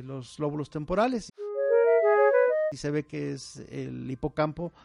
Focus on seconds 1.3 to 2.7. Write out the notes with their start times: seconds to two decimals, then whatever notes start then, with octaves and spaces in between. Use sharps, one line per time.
1.38 G#4
1.54 C#5
1.69 A#4
1.86 E5
2.01 G#4
2.17 C#5
2.33 B4
2.50 D#5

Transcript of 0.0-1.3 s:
los lóbulos temporales